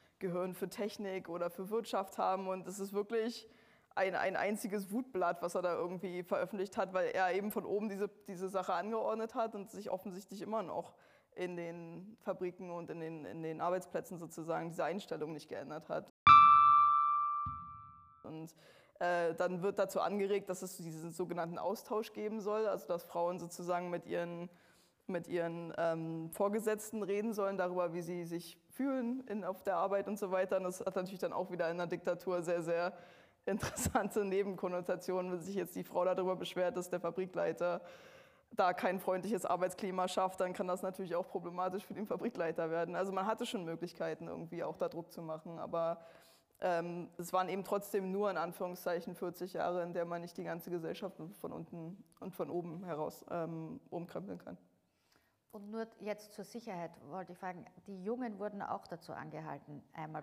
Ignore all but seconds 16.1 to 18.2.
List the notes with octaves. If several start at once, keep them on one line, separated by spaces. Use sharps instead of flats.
D6 E6